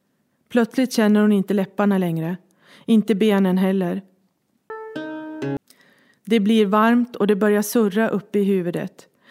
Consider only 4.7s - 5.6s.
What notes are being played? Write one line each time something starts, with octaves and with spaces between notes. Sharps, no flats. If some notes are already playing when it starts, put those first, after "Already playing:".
Already playing: A4
D#4
C#3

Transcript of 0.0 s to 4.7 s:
Plötsligt känner hon inte läpparna längre, inte benen heller.